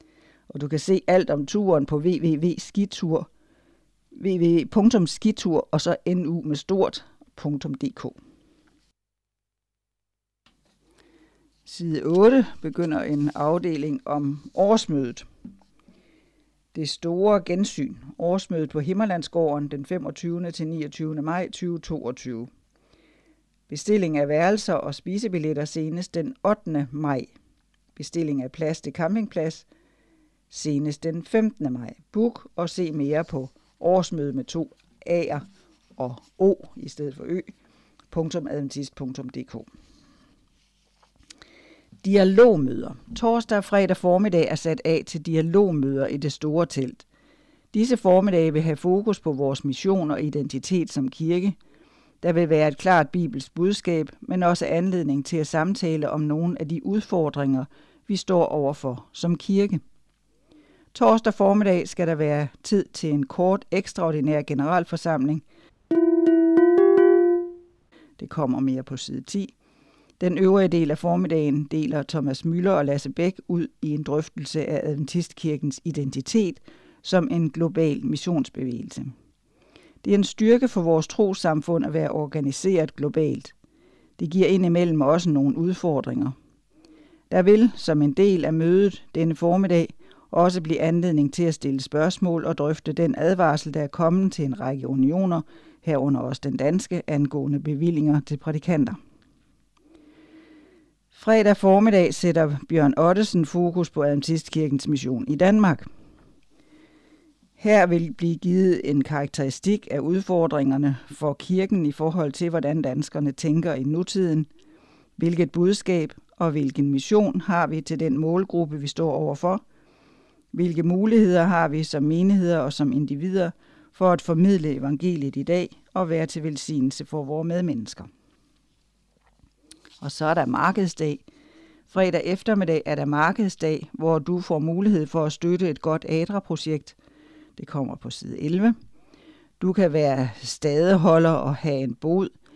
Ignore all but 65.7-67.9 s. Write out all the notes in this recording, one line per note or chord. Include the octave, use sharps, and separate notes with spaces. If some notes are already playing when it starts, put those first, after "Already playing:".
E4
F4
E4
F4
G4
F4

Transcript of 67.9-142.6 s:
Det kommer mere på side 10 den øvrige del af formiddagen deler Thomas Møller og Lasse Bæk ud i en drøftelse af Adventistkirkens identitet som en global missionsbevægelse. Det er en styrke for vores trosamfund at være organiseret globalt. Det giver indimellem også nogle udfordringer. Der vil, som en del af mødet denne formiddag, også blive anledning til at stille spørgsmål og drøfte den advarsel, der er kommet til en række unioner, herunder også den danske, angående bevillinger til prædikanter. Fredag formiddag sætter Bjørn Ottesen fokus på Adventistkirkens mission i Danmark. Her vil blive givet en karakteristik af udfordringerne for kirken i forhold til, hvordan danskerne tænker i nutiden, hvilket budskab og hvilken mission har vi til den målgruppe, vi står overfor, hvilke muligheder har vi som menigheder og som individer for at formidle evangeliet i dag og være til velsignelse for vores medmennesker. Og så er der markedsdag. Fredag eftermiddag er der markedsdag, hvor du får mulighed for at støtte et godt ADRA-projekt. Det kommer på side 11. Du kan være stadeholder og have en bod,